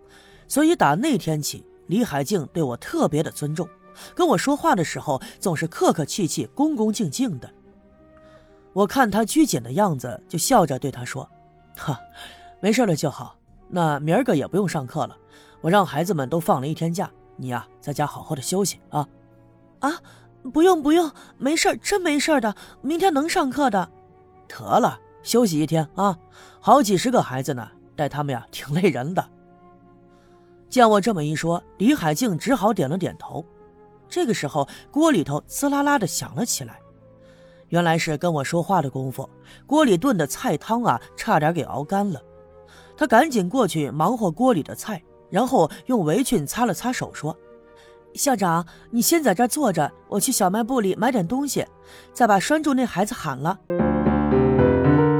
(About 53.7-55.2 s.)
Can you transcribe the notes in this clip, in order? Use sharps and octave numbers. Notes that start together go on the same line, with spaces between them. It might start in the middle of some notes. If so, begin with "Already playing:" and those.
Already playing: F3 C5
D2
D2
C3
F2 B4
D3
A#4